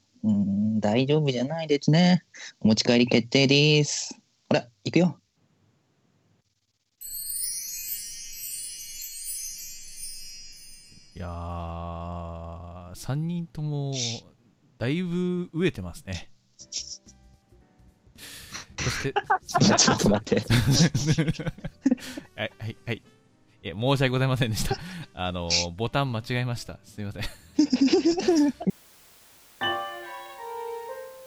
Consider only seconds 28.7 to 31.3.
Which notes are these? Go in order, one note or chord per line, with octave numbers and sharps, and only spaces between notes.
F4 D5 G5 C#6 D6 A6 F#7
C#5 G5 B5
A4 A#4 A#5
C5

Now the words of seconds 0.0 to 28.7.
うん、大丈夫じゃないですね。お持ち帰り決定です。ほら、行くよ。やー、3人とも、だいぶ飢えてますね。そして、ちょっと待って。はい、はい、はい。いや、申し訳ございませんでした。あの、ボタン間違えました。すいません。